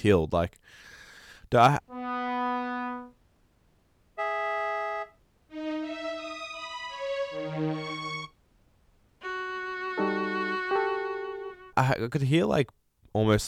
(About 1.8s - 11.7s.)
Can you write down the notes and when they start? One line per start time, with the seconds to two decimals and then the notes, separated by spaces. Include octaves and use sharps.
1.91 B3
4.18 G#4 E5
5.48 D#4
5.80 E5
6.14 D#6
6.52 B5
6.88 C#5
7.30 D#3
7.68 C#6
9.22 F#4
9.98 G3 D#4 A4
10.71 G4 A4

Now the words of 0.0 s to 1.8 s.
healed. Like I,